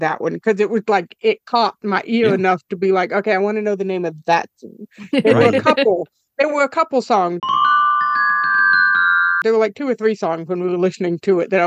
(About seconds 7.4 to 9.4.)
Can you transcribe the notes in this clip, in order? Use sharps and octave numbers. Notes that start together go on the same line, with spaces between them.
C6
C#6
D6
F#6
A6
G#6
G#6
G6
G#6
G6
F#6
F6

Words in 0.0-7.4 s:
that one? Because it was like it caught my ear Yeah. enough to be like, okay, I want to know the name of that song. There were a couple. There were a couple songs.